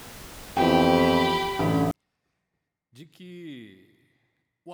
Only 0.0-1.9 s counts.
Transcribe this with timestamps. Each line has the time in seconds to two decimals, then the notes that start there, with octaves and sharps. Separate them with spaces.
0.57 F2 E3 B3 G4 G5 B5
1.59 A1 F#2 D3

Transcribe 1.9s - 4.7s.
de que o